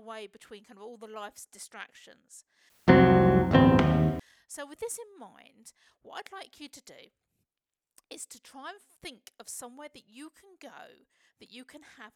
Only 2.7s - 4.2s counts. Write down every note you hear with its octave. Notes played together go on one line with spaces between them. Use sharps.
F1 C2 F#3 C4
D1 G1 E2 C4
D#2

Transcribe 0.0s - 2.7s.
way between kind of all the life's distractions.